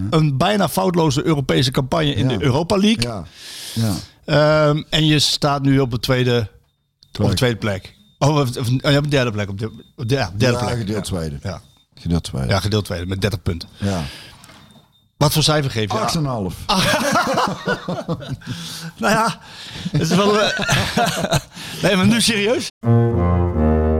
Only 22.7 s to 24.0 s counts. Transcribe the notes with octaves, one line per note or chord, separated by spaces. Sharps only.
A#2
F2
D#2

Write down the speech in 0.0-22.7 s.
Een bijna foutloze Europese campagne in Ja. de Europa League. Ja. Ja. Ehm, en je staat nu op de tweede Op de tweede plek. Oh, of, of, oh, ja, op de derde plek. Op de, op de, ja, derde Ja, plek. gedeeld ja. tweede. Ja. Gedeeld tweede. ja, gedeeld tweede met 30 punten. Ja. Wat voor cijfer geef je? 8,5. Nou ja, het is wel... eh, nee, maar nu serieus?